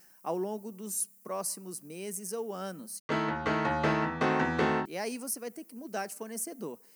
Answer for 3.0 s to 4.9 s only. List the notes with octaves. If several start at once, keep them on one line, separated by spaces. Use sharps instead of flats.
D#3 A3 E4
D#2
D#3 A3 E4
D#2
D#3 A3 E4
E2
D#3 A3 C4 F#4
E2
D#3 A3 C4 F#4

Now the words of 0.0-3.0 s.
ao longo dos próximos meses ou anos.